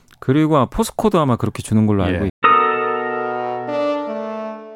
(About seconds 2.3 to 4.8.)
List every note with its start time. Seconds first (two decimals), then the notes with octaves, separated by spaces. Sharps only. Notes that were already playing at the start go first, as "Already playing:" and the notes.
2.44 B2 A4 A#4 D#6
3.68 D4
4.07 A3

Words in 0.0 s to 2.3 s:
그리고 포스코도 아마 그렇게 주는 걸로 알고 예.